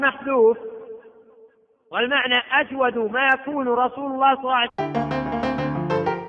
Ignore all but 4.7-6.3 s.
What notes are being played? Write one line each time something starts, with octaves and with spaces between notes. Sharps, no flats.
D3 E4 G4
D2 A#3
D2 C4
D2
A#3
D2 C4
D3 C4
F3
G2 A4 C5
G4 A#4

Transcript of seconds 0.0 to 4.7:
محذوف. والمعنى أجود ما يكون رسول الله صلى الله عليه